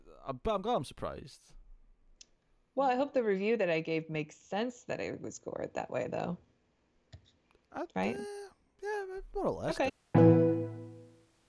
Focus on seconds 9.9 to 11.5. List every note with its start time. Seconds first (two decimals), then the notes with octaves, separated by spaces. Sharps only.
10.14 A2 E3 B3 E4 B4